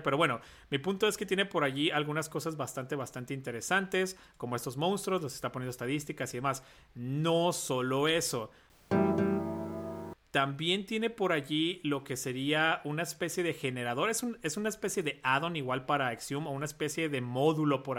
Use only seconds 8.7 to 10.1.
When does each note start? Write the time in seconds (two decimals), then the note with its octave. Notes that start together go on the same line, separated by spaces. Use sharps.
8.91 F#2 E3 G3 A3 E4 G4
9.18 G3